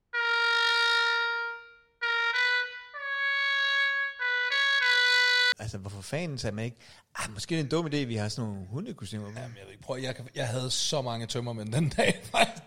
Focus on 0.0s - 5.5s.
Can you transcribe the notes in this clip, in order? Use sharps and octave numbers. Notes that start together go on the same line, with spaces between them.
A#4
A#4
B4
C#5
B4
C#5
B4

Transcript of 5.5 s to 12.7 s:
Altså, hvorfor fanden sagde man ikke, ah, måske det er en dum idé, vi har sådan nogle hundekostymer på. Jamen, jeg ved ikke, prøv, jeg, kan, jeg havde så mange tømmermænd den dag, faktisk,